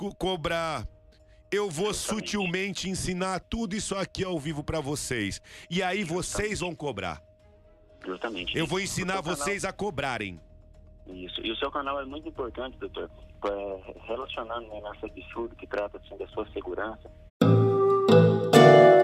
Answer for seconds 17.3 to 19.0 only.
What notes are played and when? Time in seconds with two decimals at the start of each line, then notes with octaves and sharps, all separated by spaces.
17.42 A1 G4
18.09 A2 E3
18.53 D3 E3 A#3 F#4 D5 F5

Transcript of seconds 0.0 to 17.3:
cobrar. Eu vou sutilmente ensinar tudo isso aqui ao vivo pra vocês. E aí vocês vão cobrar. Justamente. Eu vou ensinar seu canal- vocês a cobrarem. Isso. E o seu canal é muito importante, doutor, relacionando né, nessa absurdo que trata assim, da sua segurança.